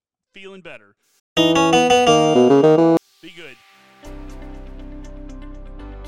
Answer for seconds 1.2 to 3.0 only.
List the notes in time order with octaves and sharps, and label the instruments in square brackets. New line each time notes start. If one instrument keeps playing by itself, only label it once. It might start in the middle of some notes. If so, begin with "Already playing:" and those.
[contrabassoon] E3 [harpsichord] D#4
[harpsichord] C#4
B3
B3
[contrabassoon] D#3 [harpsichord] A#3
[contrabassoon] B2
C#3
D#3
E3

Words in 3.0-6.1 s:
Be good.